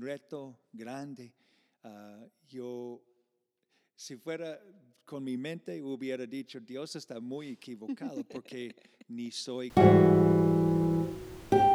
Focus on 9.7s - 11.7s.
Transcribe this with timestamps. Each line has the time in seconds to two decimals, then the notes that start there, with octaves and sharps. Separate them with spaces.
9.77 G#2 E3 G3 F#4
11.52 G4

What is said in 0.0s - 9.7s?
reto grande. Ah, yo si fuera con mi mente hubiera dicho, Dios está muy equivocado porque ni soy